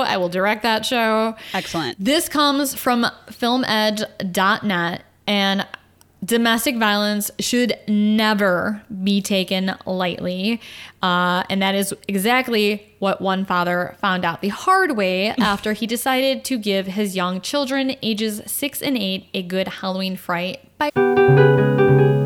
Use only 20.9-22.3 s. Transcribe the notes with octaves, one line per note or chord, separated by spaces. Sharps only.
B3 G4
G4
C#3
G#4 B4
G#3 G#4
G4
C#3
G#4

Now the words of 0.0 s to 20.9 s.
I will direct that show. Excellent. This comes from filmedge.net and domestic violence should never be taken lightly. Uh, and that is exactly what one father found out the hard way after he decided to give his young children, ages six and eight, a good Halloween fright by